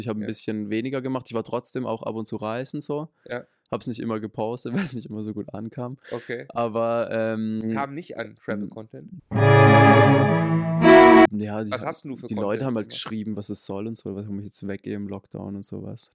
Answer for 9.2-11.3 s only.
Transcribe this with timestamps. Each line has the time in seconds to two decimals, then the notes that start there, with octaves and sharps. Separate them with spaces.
9.35 A2 C#3 G#4 D5
10.27 E3
10.82 A#3 E4 F#4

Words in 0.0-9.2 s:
Ich habe ein Ja. bisschen weniger gemacht. Ich war trotzdem auch ab und zu reisen so. Ja. Hab's nicht immer gepostet, weil es nicht immer so gut ankam. Okay. Aber ähm, Es kam nicht an Travel-Content.